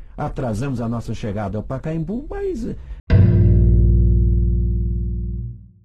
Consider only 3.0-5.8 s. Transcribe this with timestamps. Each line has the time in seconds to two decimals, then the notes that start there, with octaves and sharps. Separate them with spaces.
3.10 A#1 G2